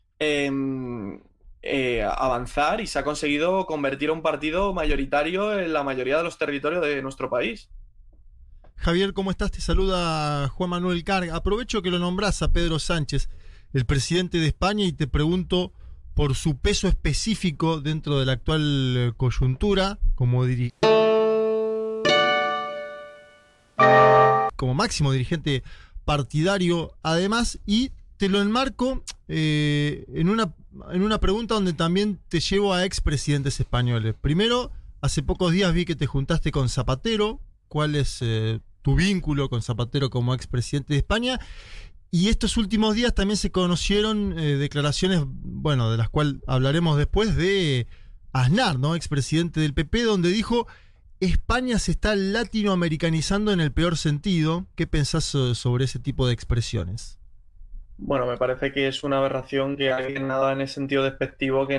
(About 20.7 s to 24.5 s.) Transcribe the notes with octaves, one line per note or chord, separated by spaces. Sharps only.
A3
D5 F#5
C3 A3 D#5 G5 D6 A#6